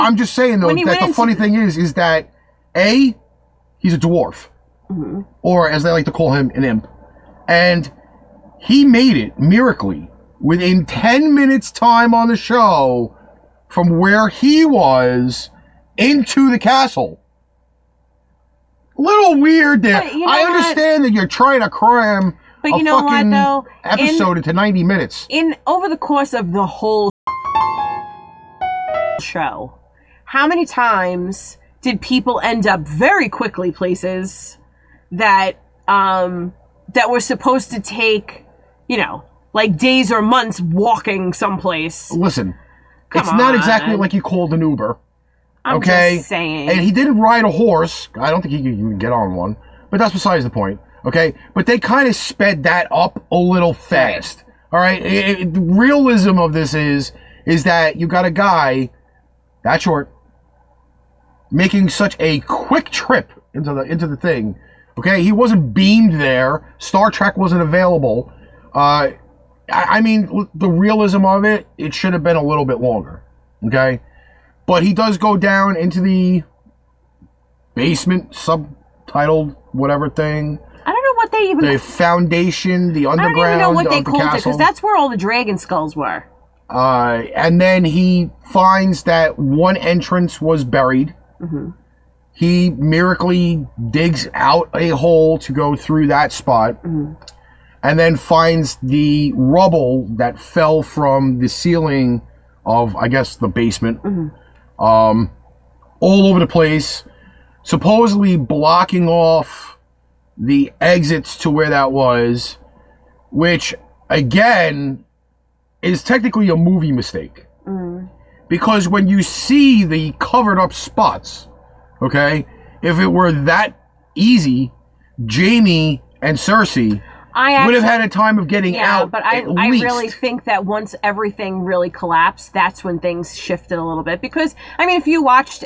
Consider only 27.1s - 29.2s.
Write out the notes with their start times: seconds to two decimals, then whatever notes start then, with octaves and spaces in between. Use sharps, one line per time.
27.27 C6
27.45 C#6
27.55 A5
27.61 C6
27.78 G#5
28.61 F#5
28.88 D#5
28.94 E5